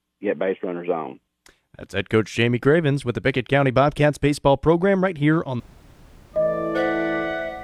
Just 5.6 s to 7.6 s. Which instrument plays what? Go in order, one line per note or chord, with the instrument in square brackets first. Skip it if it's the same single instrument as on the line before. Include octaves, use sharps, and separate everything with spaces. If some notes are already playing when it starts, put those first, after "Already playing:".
[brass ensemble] E3 A3 D5 [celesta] D#5
[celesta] C5 [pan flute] E5 [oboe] F#5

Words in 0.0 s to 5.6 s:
get base runners on. That's head coach Jamie Cravens with the Pickett County Bobcats baseball program right here on